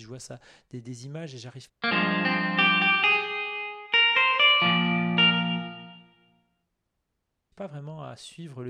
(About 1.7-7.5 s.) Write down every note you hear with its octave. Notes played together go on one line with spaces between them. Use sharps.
A#3
G2 F3 G#3
C4
G4
G4
G#4
A#4
C5
D5
A#2 F3
A#4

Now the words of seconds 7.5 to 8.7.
pas vraiment à suivre le